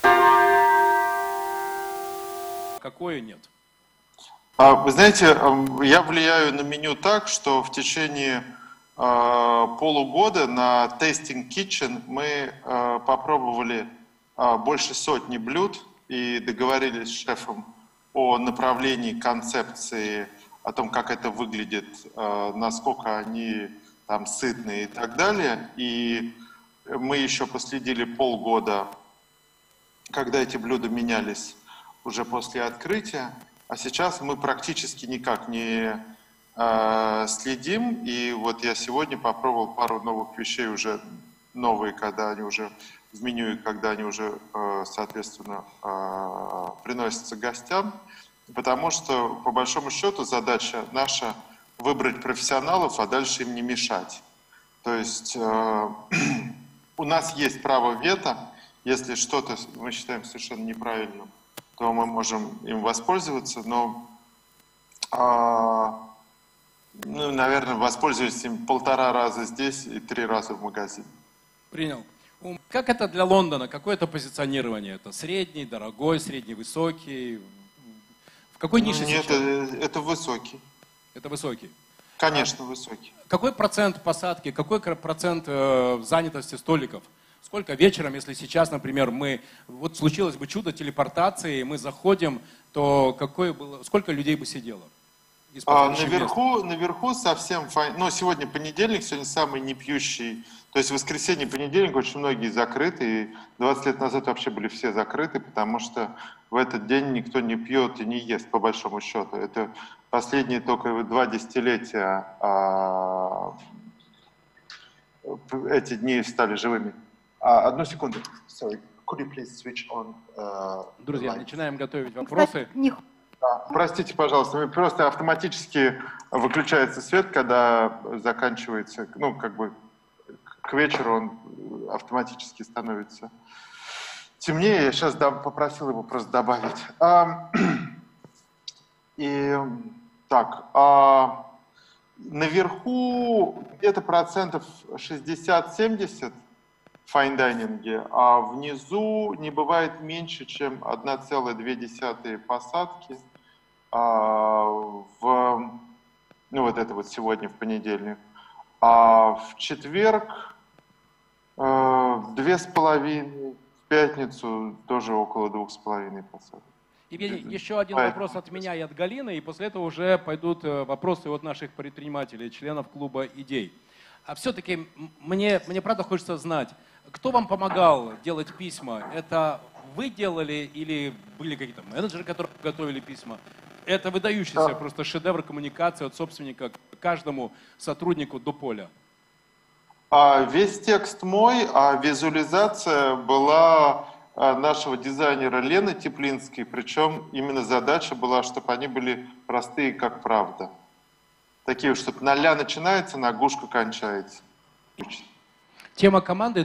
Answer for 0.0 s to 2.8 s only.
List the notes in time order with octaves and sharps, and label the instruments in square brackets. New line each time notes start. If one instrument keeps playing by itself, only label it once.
[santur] F4 G4 A#5